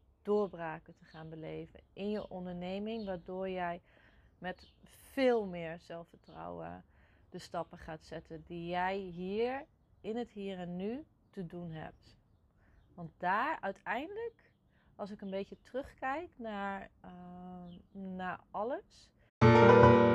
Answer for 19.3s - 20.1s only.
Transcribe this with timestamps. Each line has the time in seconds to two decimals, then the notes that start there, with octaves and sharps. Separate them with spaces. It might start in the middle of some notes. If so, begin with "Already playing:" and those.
19.41 A#2 A4
19.55 A#4
19.62 G3
19.69 B4
19.82 A#2 B4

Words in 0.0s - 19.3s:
doorbraken te gaan beleven in je onderneming, waardoor jij met veel meer zelfvertrouwen de stappen gaat zetten die jij hier in het hier en nu te doen hebt. Want daar uiteindelijk als ik een beetje terugkijk naar, uh, naar alles,